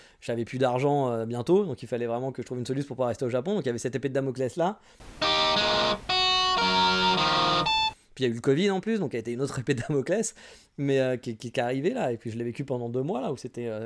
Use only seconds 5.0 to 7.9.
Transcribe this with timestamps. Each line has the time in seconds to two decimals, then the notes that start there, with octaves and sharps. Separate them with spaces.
5.22 D#4 G4
5.56 A#2 G#3
6.10 F#4
6.58 F#3 A#4
7.17 D#3 F3
7.66 A5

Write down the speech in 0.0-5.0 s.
j'avais plus d'argent euh, bientôt, donc il fallait vraiment que je trouve une solution pour pouvoir rester au Japon. Donc il y avait cette épée de Damoclès là.